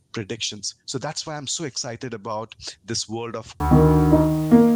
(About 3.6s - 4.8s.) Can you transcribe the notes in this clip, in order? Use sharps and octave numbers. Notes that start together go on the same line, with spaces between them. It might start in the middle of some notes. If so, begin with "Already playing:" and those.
Already playing: D2
D#3
D#4
A#3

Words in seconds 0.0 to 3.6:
predictions. So that's why I'm so excited about this world of